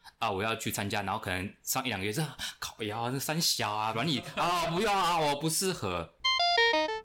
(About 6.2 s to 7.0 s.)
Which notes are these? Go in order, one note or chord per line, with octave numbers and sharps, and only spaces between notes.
C6
F5
A#4
D#4
A4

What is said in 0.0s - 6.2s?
啊，我要去参加，然后可能上一两个月，这烤窑这三小啊，软你 啊，不要啊，我不适合。